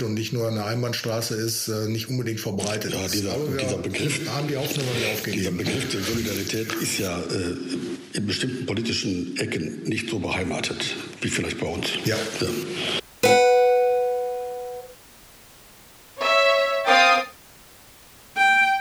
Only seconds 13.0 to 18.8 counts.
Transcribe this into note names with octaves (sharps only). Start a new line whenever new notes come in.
B4 F#5
C#5 E5
C4 A#4 F5 G5 D#6 A6
G5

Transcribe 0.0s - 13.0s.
und nicht nur eine Einbahnstraße ist, äh, nicht unbedingt verbreitet ja, dieser, dieser Begriff haben die Hoffnung nicht aufgegeben. Dieser Begriff der Solidarität ist ja äh, in bestimmten politischen Ecken nicht so beheimatet wie vielleicht bei uns. Ja. ja.